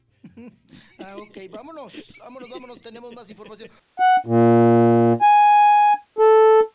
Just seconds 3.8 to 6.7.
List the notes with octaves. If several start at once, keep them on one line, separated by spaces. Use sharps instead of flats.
F#5
A#2
G#5
A4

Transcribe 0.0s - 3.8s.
Ah, ok, vámonos, vámonos, vámonos, tenemos más información.